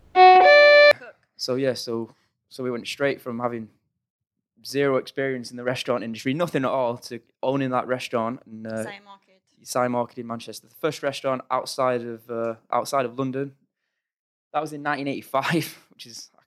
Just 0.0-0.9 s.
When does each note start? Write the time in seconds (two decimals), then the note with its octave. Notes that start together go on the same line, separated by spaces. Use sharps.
0.16 F#4
0.44 D5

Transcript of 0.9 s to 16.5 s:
Cook. So yeah, so so we went straight from having zero experience in the restaurant industry, nothing at all, to owning that restaurant and uh, market. Sign Market in Manchester, the first restaurant outside of uh, outside of London. That was in 1985, which is